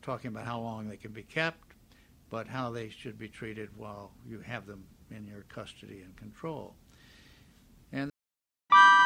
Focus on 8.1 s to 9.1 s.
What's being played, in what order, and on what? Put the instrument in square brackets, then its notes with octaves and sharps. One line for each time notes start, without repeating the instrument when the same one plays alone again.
[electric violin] B5 G6 [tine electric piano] D6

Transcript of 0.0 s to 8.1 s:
talking about how long they can be kept, but how they should be treated while you have them in your custody and control. And